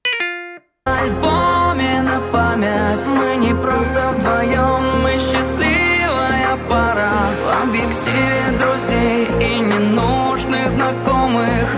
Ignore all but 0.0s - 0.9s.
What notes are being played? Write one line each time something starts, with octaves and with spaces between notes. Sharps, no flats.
B4
A#4
F4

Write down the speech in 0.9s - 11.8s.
альбоме на память Мы не просто вдвоем, мы счастливая пара В объективе друзей и ненужных знакомых.